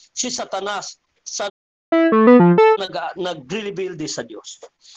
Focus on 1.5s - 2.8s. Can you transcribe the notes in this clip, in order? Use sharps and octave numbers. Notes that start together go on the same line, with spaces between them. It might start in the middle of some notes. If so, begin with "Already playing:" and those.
E4
A3
B3
F3
A4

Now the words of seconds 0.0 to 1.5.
Si Satanas sa